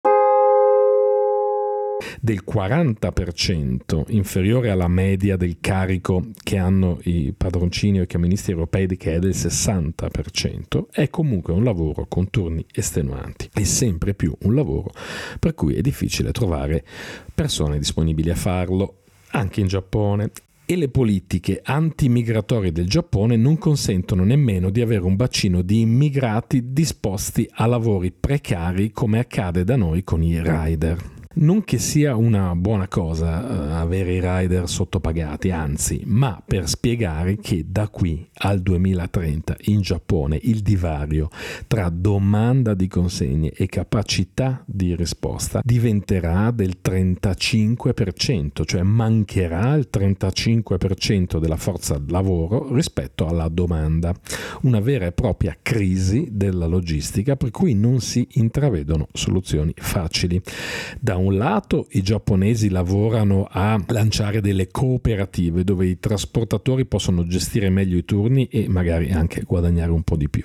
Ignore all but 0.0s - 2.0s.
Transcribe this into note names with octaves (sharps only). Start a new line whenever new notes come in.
G#4 C5